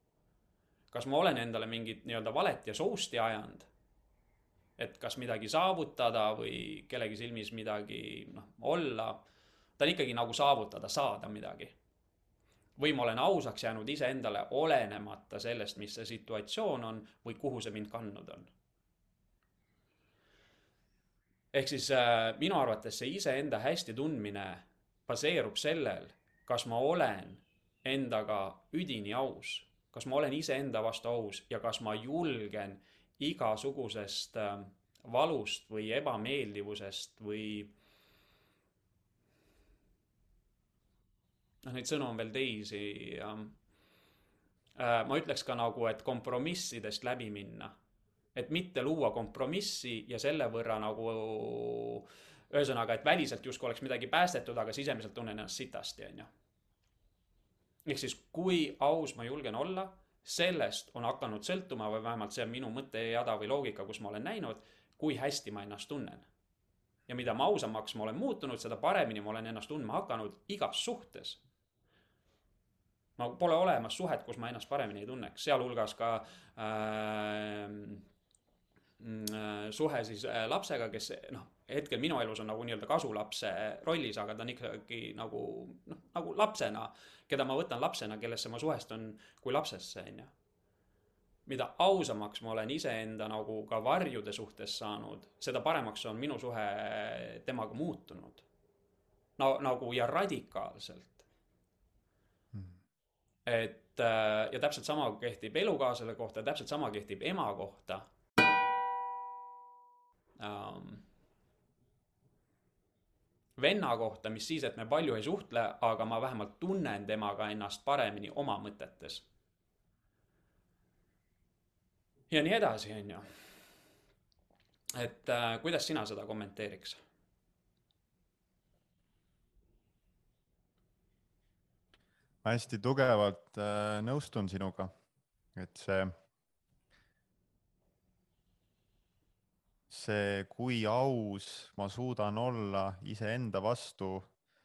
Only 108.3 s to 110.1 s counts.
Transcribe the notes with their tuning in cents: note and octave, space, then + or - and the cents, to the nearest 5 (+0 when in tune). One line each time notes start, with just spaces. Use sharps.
B4 -20 G5 -15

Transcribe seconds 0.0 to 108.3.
kas ma olen endale mingit nii-öelda valet ja sousti ajanud? et kas midagi saavutada või kellegi silmis midagi noh, olla. ta on ikkagi nagu saavutada, saada midagi või ma olen ausaks jäänud iseendale, olenemata sellest, mis see situatsioon on või kuhu see mind kandnud on. ehk siis äh, minu arvates see iseenda hästi tundmine baseerub sellel, kas ma olen endaga üdini aus, kas ma olen iseenda vastu aus ja kas ma julgen igasugusest äh, valust või ebameeldivusest või noh, neid sõnu on veel teisi ja äh, ma ütleks ka nagu, et kompromissidest läbi minna. et mitte luua kompromissi ja selle võrra nagu ühesõnaga, et väliselt justkui oleks midagi päästetud, aga sisemiselt tunnen ennast sitasti, on ju. ehk siis, kui aus ma julgen olla, sellest on hakanud sõltuma või vähemalt see on minu mõttejada või loogika, kus ma olen näinud, kui hästi ma ennast tunnen. ja mida ma ausamaks ma olen muutunud, seda paremini ma olen ennast tundma hakanud igas suhtes ma pole olemas suhet, kus ma ennast paremini ei tunneks, sealhulgas ka äh, suhe siis äh, lapsega, kes noh, hetkel minu elus on nagu nii-öelda kasulapse rollis, aga ta on ikkagi nagu noh, nagu lapsena, keda ma võtan lapsena, kellesse ma suhestun kui lapsesse, on ju. mida ausamaks ma olen iseenda nagu ka varjude suhtes saanud, seda paremaks on minu suhe temaga muutunud. no nagu ja radikaalselt et äh, ja täpselt sama kehtib elukaaslase kohta, täpselt sama kehtib ema kohta